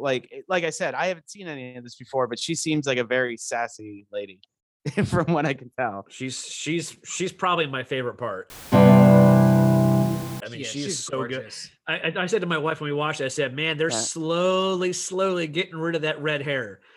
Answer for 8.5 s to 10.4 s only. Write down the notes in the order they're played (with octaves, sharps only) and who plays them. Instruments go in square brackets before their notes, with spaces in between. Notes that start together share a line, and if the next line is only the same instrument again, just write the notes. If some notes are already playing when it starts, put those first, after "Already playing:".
[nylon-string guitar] G2 C3 E3 G3 B3 E4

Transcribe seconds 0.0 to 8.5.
Like like I said, I haven't seen any of this before, but she seems like a very sassy lady, from what I can tell. She's she's she's probably my favorite part.